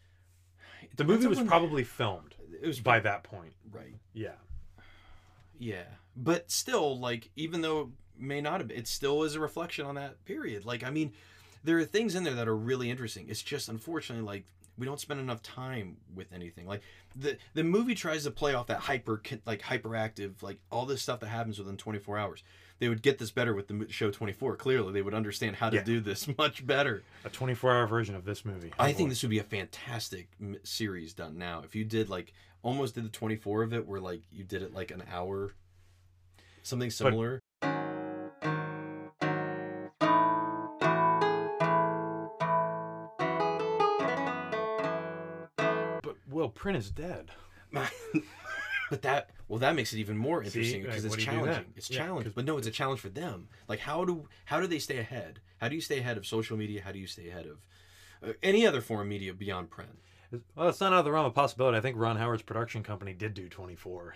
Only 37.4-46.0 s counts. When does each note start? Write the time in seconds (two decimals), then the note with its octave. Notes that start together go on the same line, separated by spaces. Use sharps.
37.62 G#2 D#3 F#3 C#4
38.42 G#2 D#3 F#3
39.21 G#2 D#3 F#3
40.01 A2 E3 D#4
40.81 A2 E3 F#4
41.21 G#4
41.60 A2 E3
42.40 A2 E3
43.19 F#2 E3 F#4
43.40 G#4
43.59 A4
43.80 G#4
43.99 F#2 C#4
44.03 E3
44.08 B3
44.17 C#4
44.27 B3
44.52 A3
44.78 F#2
44.84 E3
45.58 F#2 E3 A3